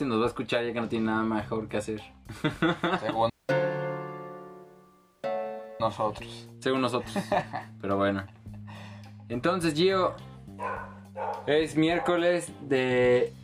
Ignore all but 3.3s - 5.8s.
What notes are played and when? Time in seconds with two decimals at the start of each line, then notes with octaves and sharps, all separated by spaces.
3.49 D3 F#3 F4 C5
5.24 A3 C#5 F#5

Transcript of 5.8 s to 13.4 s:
nosotros. Según nosotros. Pero bueno. Entonces, Gio, es miércoles de